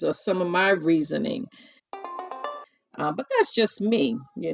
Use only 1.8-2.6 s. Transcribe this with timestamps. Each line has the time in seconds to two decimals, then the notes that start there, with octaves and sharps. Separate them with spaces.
1.93 G4
2.04 F4
2.19 F#4
2.31 C4
2.44 D5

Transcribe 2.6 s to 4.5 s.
Uh, but that's just me, you